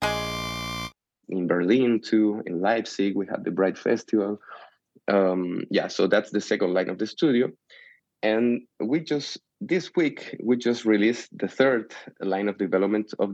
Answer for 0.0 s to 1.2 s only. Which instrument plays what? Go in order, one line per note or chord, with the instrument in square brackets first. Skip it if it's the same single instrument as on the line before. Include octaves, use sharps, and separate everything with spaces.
[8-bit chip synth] A#1 C6 D6 [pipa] G#3 G#4